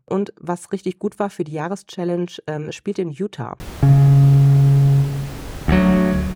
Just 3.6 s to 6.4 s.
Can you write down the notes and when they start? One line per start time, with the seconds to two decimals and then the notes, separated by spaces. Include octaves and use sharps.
3.83 C#3
5.68 D2 F#3